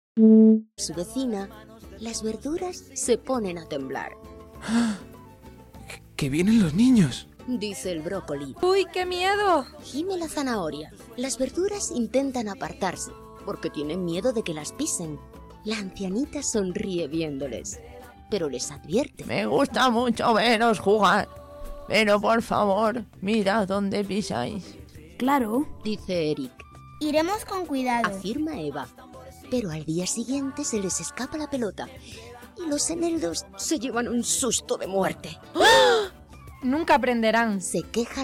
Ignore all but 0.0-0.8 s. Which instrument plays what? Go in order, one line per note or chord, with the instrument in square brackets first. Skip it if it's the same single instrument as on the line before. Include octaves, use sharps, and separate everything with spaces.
[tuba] A3